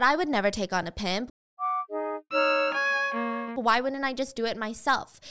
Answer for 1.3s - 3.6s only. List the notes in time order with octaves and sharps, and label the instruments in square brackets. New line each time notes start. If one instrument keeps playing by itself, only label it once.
[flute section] F#5 D6
D#4 G#4 D#5
[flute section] D#4 C#5 [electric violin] E6 F6
[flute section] C#5 C#6 [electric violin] G#5
[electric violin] A#3